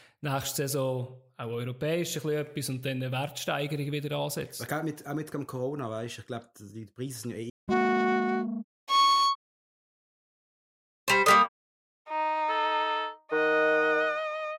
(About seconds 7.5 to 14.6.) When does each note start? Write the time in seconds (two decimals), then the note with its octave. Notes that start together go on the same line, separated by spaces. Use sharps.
7.69 G#3 A#3 F#4
8.90 C#6
11.08 G3 C5
11.26 D3 G3 A#3 D#6
12.09 D#4
12.49 A4
13.32 D#3 D#5 F#5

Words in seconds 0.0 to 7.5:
nächste Saison auch europäisch ein bisschen etwas und dann eine Wertsteigerung wieder ansetzt. Ich glaube, mit, auch mit dem Corona, weißt ich glaube, die Preise sind ja eh